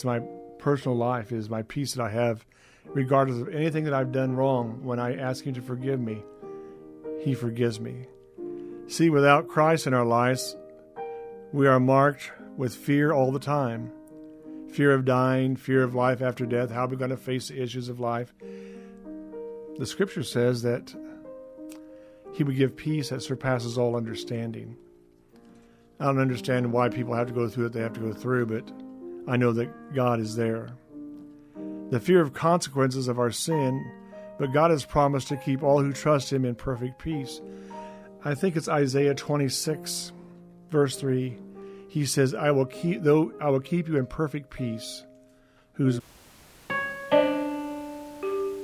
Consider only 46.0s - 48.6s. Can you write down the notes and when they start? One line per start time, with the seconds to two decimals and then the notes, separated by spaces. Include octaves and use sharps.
46.70 C#5
47.12 D4 C5 D5 D#5
48.23 G4